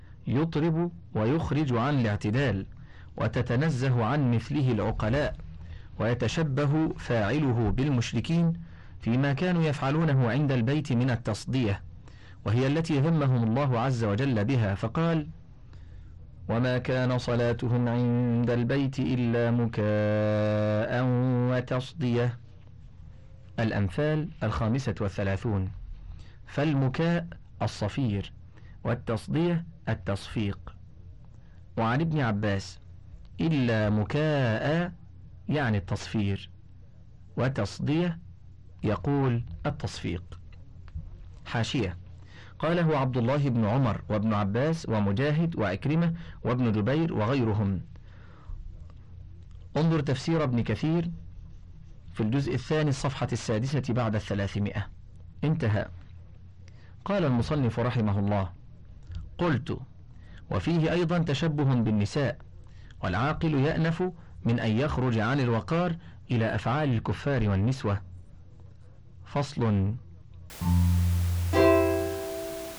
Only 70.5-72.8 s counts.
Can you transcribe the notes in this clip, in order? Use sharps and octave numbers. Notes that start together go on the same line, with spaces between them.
F2
E4 G4 C5